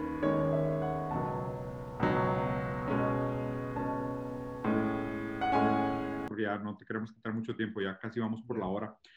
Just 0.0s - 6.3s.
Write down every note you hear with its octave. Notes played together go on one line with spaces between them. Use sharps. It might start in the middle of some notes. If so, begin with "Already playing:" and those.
Already playing: D#2 D#3 C#4 B4
D#2 D#3 G#3 C#4 C#5
E5
F#5
C#2 B2 F#3 A5
C#2 B2 F#3
B2 G#3 C#4
B2 G#3 C#4 A5
A2 G#3 C#4
F#5
A2 G#3 C#4 G#5